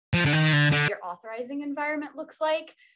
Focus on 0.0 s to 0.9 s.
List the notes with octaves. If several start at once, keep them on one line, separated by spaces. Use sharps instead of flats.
F3
D3
D#3
D3
D3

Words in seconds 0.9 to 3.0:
your authorizing environment looks like